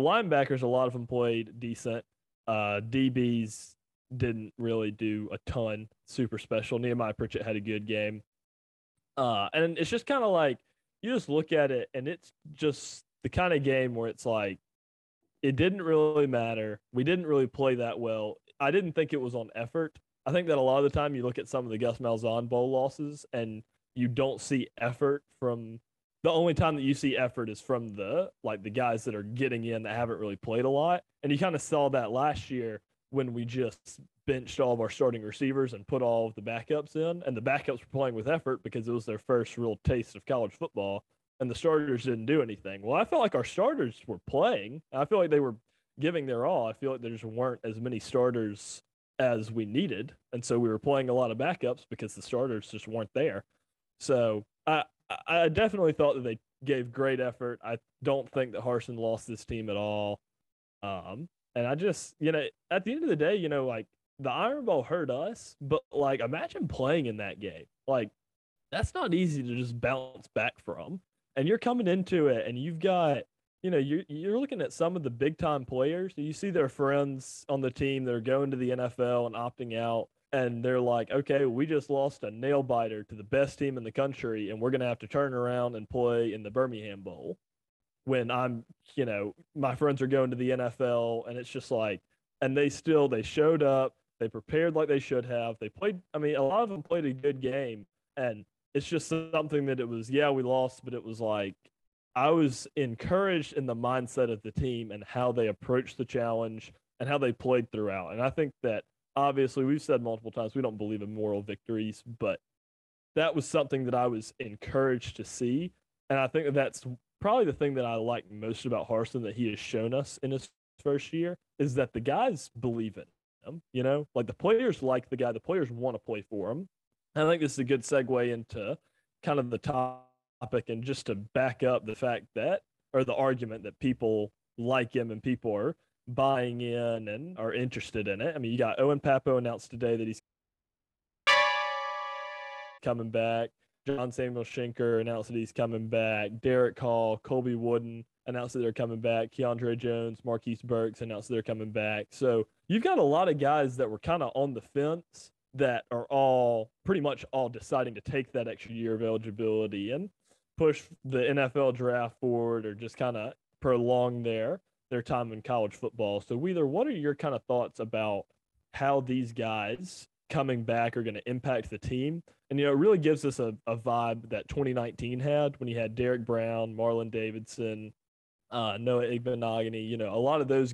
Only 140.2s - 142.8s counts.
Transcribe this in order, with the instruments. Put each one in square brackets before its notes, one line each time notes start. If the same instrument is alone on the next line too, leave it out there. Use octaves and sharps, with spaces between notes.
[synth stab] C#5 D5 G#5 B5 D6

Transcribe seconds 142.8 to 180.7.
coming back. John Samuel Shenker announced that he's coming back. Derick Hall, Colby Wooden announced that they're coming back. Keandre Jones, Marquise Burks announced that they're coming back. So you've got a lot of guys that were kind of on the fence that are all pretty much all deciding to take that extra year of eligibility and push the NFL draft forward or just kind of prolong their their time in college football. So, Wheeler, what are your kind of thoughts about how these guys coming back are going to impact the team? And you know, it really gives us a, a vibe that 2019 had when you had Derrick Brown, Marlon Davidson, uh, Noah Igbinoghene, you know, a lot of those